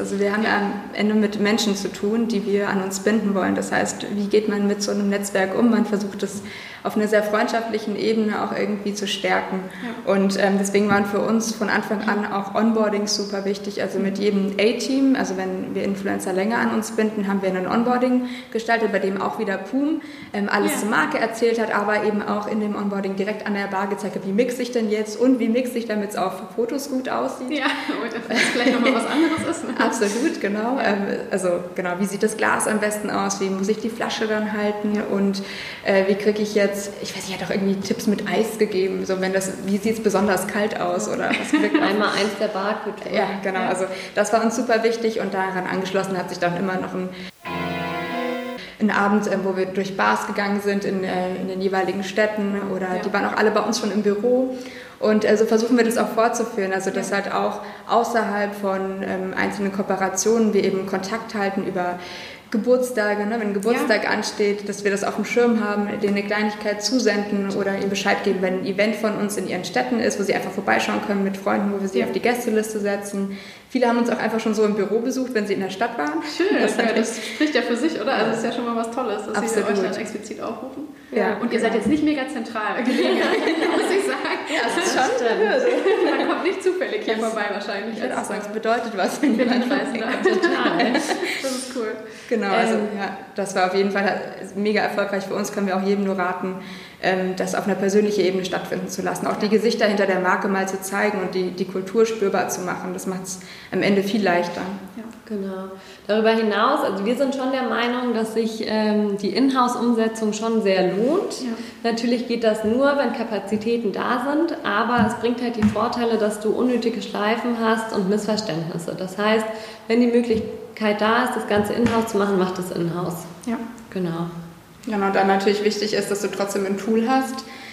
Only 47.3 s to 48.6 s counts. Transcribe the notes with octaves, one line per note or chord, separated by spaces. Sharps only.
F2 D#3 E4 F4 B4 B5
B3 C5